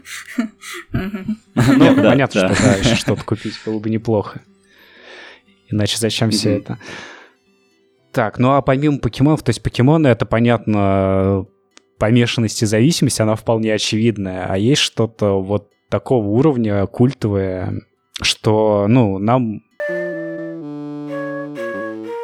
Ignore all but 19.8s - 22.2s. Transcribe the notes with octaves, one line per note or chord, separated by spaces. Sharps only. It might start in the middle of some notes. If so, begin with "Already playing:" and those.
Already playing: D5
F3
E3
E3
D3
C#5
A#2 C#5
G2
A2
A#4